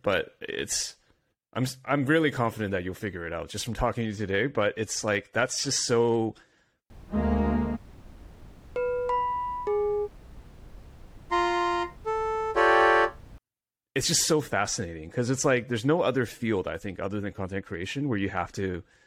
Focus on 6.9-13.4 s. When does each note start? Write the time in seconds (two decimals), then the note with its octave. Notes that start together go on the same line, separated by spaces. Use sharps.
7.11 D2 G#3 A#3
8.76 B4
9.09 B5
9.67 G#4
11.31 F4 A#5 C6
12.06 A4
12.56 F4 G4 A4 C#5 D5 G5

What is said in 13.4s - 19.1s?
it's just so fascinating because it's like there's no other field I think other than content creation where you have to